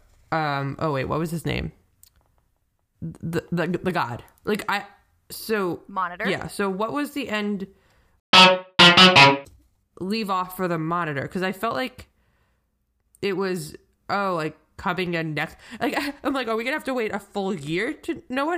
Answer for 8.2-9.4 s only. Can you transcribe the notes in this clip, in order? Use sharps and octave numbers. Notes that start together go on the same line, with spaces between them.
F#3
F3
F#3
C#3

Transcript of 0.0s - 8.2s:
um, oh wait, what was his name? The the the god. Like I. So Monitor? Yeah. So what was the end?